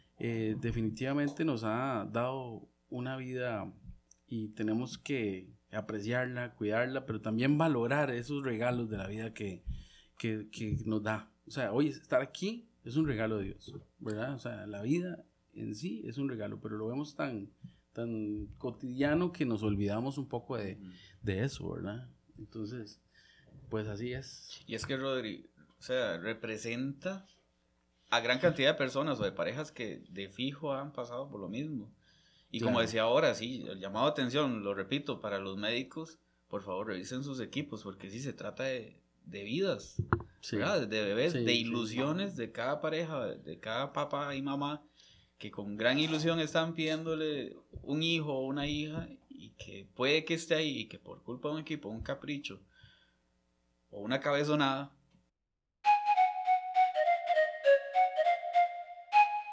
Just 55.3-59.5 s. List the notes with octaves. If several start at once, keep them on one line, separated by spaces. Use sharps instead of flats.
G#5
G#5
F#5
F#5
F#5
D#5
F5
F5
D#5
C#5
F#5
D#5
F5
F5
G#5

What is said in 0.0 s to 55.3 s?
eh, definitivamente nos ha dado una vida y tenemos que apreciarla, cuidarla, pero también valorar esos regalos de la vida que, que, que nos da. O sea, hoy estar aquí es un regalo de Dios, ¿verdad? O sea, la vida en sí es un regalo, pero lo vemos tan, tan cotidiano que nos olvidamos un poco de, de eso, ¿verdad? Entonces, pues así es. Y es que Rodri, o sea, representa a gran cantidad de personas o de parejas que de fijo han pasado por lo mismo. Y como decía ahora, sí, el llamado de atención, lo repito, para los médicos, por favor, revisen sus equipos, porque sí se trata de, de vidas, Sí. ¿verdad? De bebés, Sí, de sí. ilusiones de cada pareja, de cada papá y mamá, que con gran ilusión están pidiéndole un hijo o una hija y que puede que esté ahí y que por culpa de un equipo, un capricho o una cabezonada,